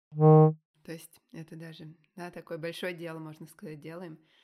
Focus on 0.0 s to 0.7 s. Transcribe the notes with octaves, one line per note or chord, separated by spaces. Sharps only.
D#3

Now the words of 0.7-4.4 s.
То есть это даже, да, такое большое дело, можно сказать, делаем,